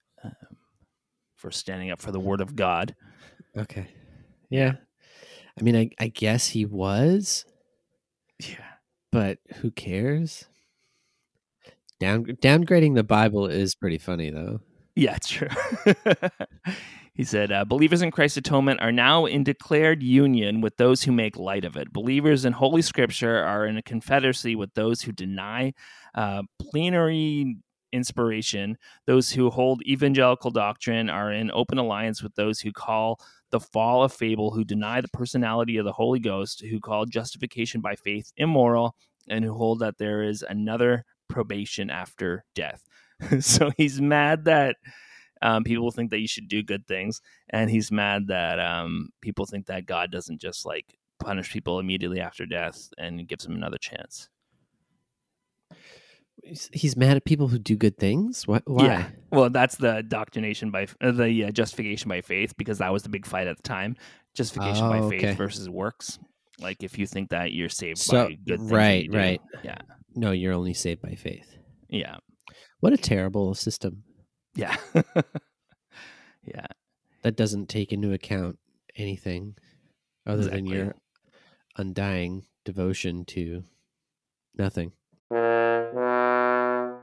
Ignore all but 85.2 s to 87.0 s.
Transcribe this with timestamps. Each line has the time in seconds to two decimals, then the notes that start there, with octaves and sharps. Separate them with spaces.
85.31 A#2
85.94 B2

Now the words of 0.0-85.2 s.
um, for standing up for the word of God. Okay. Yeah. I mean, I, I guess he was, Yeah. but who cares? Down downgrading the Bible is pretty funny though. Yeah, true. He said, uh, Believers in Christ's atonement are now in declared union with those who make light of it. Believers in Holy Scripture are in a confederacy with those who deny uh, plenary inspiration. Those who hold evangelical doctrine are in open alliance with those who call the fall of fable, who deny the personality of the Holy Ghost, who call justification by faith immoral, and who hold that there is another probation after death. so he's mad that um, people think that you should do good things, and he's mad that um, people think that God doesn't just like punish people immediately after death and gives them another chance. He's mad at people who do good things. What? Why? Yeah. Well, that's the doctrination by uh, the uh, justification by faith because that was the big fight at the time. Justification Oh, by faith okay. versus works. Like if you think that you're saved So by good things, right, right. Yeah, No, you're only saved by faith. yeah, What a terrible system. yeah, yeah. That doesn't take into account anything other than your undying devotion to nothing.